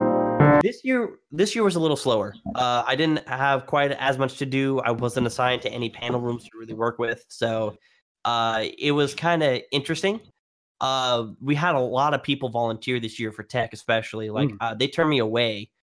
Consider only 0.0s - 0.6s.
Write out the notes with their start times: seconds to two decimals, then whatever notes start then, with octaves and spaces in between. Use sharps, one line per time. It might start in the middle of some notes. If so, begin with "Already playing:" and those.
Already playing: A#2 G3 C4 D#4
0.40 D3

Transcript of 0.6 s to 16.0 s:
this year, this year was a little slower. Uh, I didn't have quite as much to do. I wasn't assigned to any panel rooms to really work with, so uh, it was kind of interesting. Uh, we had a lot of people volunteer this year for tech, especially. Like Mm. uh, they turned me away